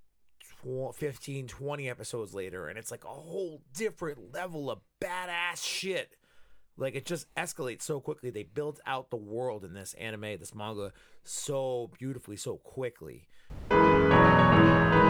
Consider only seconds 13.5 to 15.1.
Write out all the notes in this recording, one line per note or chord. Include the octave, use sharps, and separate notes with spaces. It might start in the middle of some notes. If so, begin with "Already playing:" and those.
F#2 E3 G#3 B4
E2 B2 F#3 C#5
D#5
C#5
G#2 E3 G#3 C#5
D#3 G#3 B4